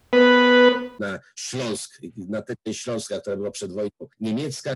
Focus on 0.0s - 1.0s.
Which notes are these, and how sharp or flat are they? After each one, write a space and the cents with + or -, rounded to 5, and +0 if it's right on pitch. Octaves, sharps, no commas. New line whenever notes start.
B3 +5 B4 +0